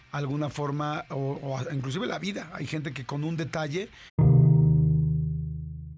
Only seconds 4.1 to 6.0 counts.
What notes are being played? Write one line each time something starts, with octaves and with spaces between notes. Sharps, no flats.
D#2 C3 D#3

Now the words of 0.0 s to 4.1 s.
alguna forma o, o inclusive la vida. Hay gente que con un detalle